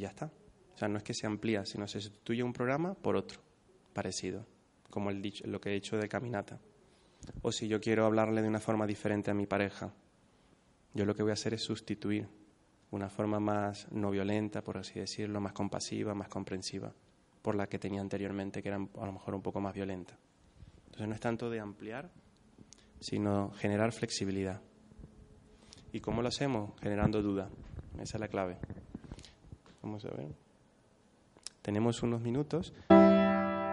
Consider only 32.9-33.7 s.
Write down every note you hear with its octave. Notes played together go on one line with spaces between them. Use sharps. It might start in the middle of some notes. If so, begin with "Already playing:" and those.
Already playing: G3 E4